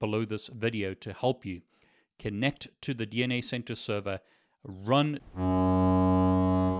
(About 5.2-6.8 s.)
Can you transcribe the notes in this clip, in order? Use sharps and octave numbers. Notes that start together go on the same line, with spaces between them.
F#2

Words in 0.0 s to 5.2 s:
below this video to help you connect to the DNA Center server, run